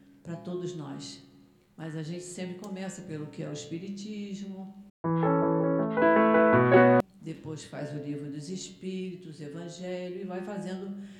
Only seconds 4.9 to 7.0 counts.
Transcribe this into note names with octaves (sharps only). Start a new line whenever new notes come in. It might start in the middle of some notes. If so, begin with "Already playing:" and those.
E3
C#4 A4
E3
C#4 A4
A3
E4 B4
A3
E4 B4
B2
B3 F#4 C#5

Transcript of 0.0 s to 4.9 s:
para todos nós. Mas a gente sempre começa pelo que é o Espiritismo,